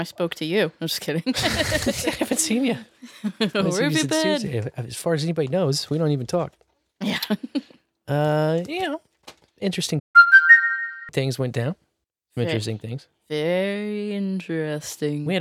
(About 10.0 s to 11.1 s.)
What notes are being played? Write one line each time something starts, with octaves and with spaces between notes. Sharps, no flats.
F6
G6
A#6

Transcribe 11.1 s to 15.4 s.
things went down. Some Fair. interesting things. Very interesting. We had